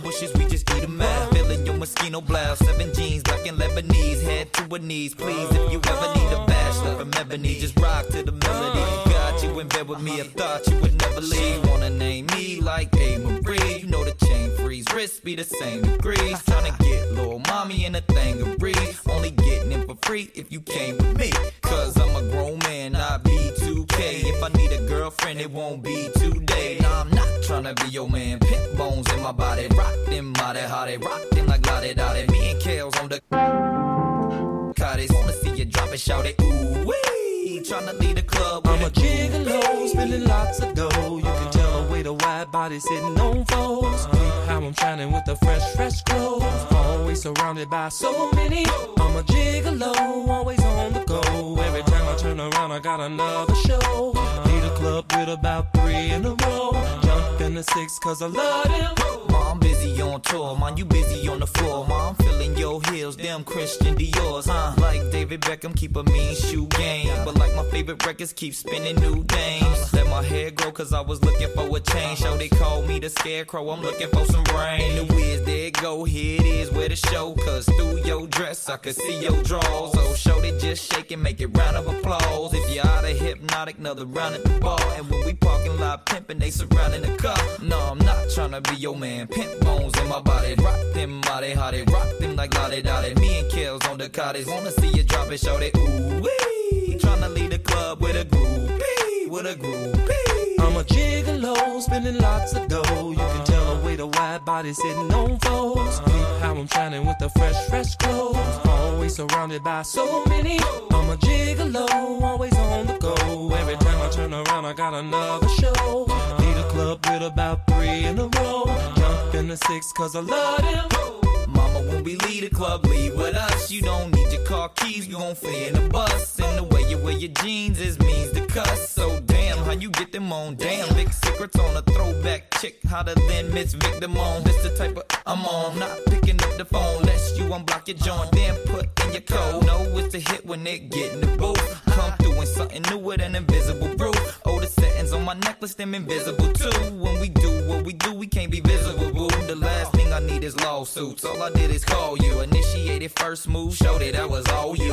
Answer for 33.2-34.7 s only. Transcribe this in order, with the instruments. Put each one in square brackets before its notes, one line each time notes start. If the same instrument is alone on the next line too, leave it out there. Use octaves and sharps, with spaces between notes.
[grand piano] E2 [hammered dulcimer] C4
[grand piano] G3
D3
E2
A3
F3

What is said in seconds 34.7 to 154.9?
cottage. Wanna see you drop it, shout it. Ooh, wee. Tryna lead the club. I'm a gigolo, spending lots of dough. You can uh-huh. tell the way the wide body sitting on foes. Uh-huh. How I'm shining with the fresh, fresh clothes. Always surrounded by so many. I'm a gigolo, always on the go. Every time I turn around, I got another show. Lead a club with about three in a row. Jump in the six, cause I love them. Mom busy on tour, man, you busy on the floor. Mom feeling your heels, them Christian Dior's, huh? Like David Beckham, keep a mean shoe game. But like my favorite records, keep spinning new names. Let my hair grow, cause I was looking for a change. So they called me the scarecrow, I'm looking for some brain. The whiz, there it go, here it is, where the show. Cause through your dress, I could see your drawers. So show they just shake and make it round of applause. If you're out of hypnotic, another round at the bar. And when we parking lot pimping, they surrounding the car. No, I'm not trying to be your man. Pimp bones in my body, rock them body, how they rock them like lottie dottie. Me and Kills on the cottage, wanna see you drop it, show it. Ooh wee, tryna lead the club with a groupie, with a groupie. I'm a gigolo, spending lots of dough. You can tell the way the wide body sitting on foes. Uh-huh. How I'm shining with the fresh, fresh clothes. Uh-huh. Always surrounded by so many. I'm a gigolo, always on the go. Every time I turn around, I got another show. Uh-huh. Lead a club with about three in a row. In six, cause I love them. Mama, when we leave the club, leave with us. You don't need your car keys, you gon' flee in the bus. And the way you wear your jeans is means to cuss. So damn, how you get them on? Damn, big secrets on a throwback chick, hotter than Miss Vic Damone. This the type of I'm on, not picking up the phone. Lest you unblock your joint, then put in your code. Know it's a hit when it get in the booth. Come in something newer than invisible roof. Oh, the settings on my necklace, them invisible too. When we do what we do, we can't be visible. Boo. The last thing I need is lawsuits. All I did is call you. Initiated first move, showed it that was all you.